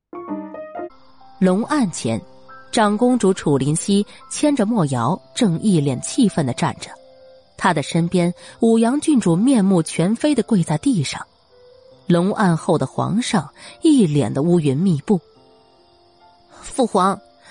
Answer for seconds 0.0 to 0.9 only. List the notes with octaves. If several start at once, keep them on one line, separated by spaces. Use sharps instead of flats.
F4 C#6
G3 D4 D#4
D#5
F4 D#5 F5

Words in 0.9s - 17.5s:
龙案前，长公主楚灵溪牵着莫瑶，正一脸气愤的站着。她的身边，武阳郡主面目全非的跪在地上。龙案后的皇上一脸的乌云密布。父皇，